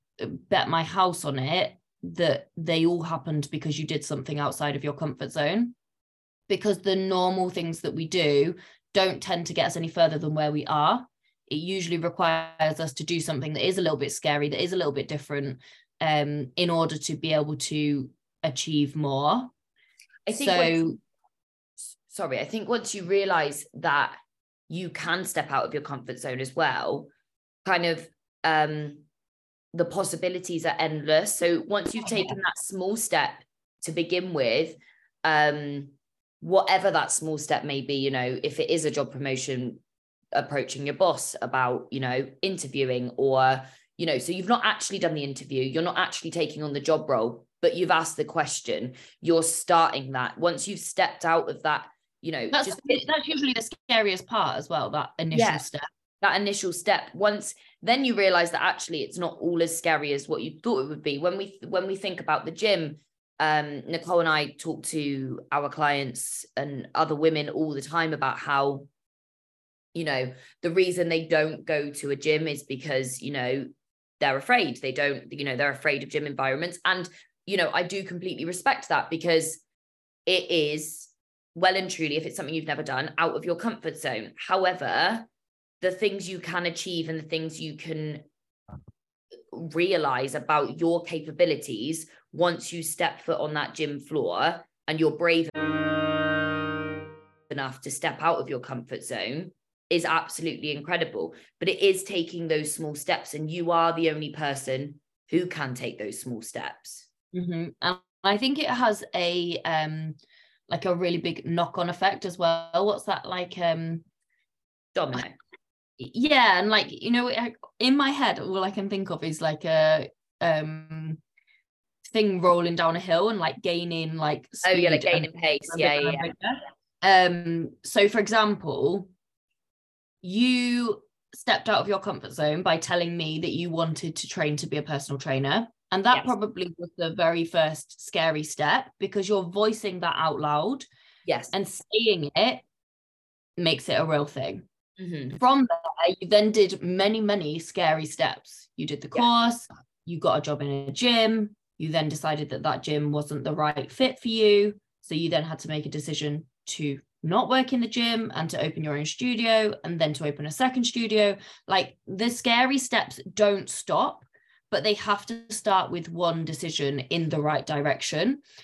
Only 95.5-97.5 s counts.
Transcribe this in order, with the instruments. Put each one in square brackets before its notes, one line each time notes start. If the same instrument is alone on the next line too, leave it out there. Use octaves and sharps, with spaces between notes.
[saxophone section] G2 D#3 D#4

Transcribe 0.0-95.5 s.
bet my house on it that they all happened because you did something outside of your comfort zone. Because the normal things that we do don't tend to get us any further than where we are it usually requires us to do something that is a little bit scary, that is a little bit different, um, in order to be able to achieve more. I think. So, once, sorry, I think once you realize that you can step out of your comfort zone as well, kind of um, the possibilities are endless. So once you've taken that small step to begin with, um, whatever that small step may be, you know, if it is a job promotion, approaching your boss about you know interviewing or you know so you've not actually done the interview you're not actually taking on the job role but you've asked the question you're starting that. Once you've stepped out of that you know that's, just, that's usually the scariest part as well that initial yeah, step. That initial step once then you realize that actually it's not all as scary as what you thought it would be. When we when we think about the gym um, nicole and i talk to our clients and other women all the time about how you know the reason they don't go to a gym is because you know they're afraid. They don't you know they're afraid of gym environments. And you know i do completely respect that because it is well and truly if it's something you've never done out of your comfort zone. However the things you can achieve and the things you can realize about your capabilities once you step foot on that gym floor and you're brave